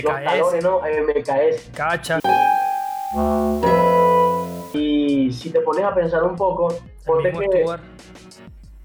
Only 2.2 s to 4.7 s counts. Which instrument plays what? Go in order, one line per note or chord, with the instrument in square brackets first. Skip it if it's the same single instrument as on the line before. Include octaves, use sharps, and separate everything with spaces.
[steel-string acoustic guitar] G5 G#5
[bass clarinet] D2
[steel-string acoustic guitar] F2 E5 [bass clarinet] B4